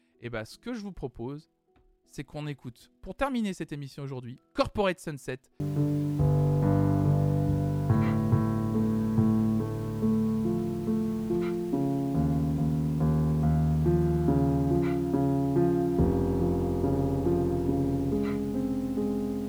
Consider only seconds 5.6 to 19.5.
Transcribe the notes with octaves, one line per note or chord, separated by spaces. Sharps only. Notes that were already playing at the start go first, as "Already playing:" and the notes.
Already playing: G2 D3 G3
D3
G1
G2
D3
G1
A2
A2
A3
A2
A3
A3
F3
A3
F3
C#3
D#2
D#2
D#2
D#2
F3
C#3
F3
C#3
F3
F1
F3
C#3
F3
C#3
G#3
C4
G#3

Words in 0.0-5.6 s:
Et bah, ce que je vous propose, c'est qu'on écoute, pour terminer cette émission aujourd'hui, Corporate Sunset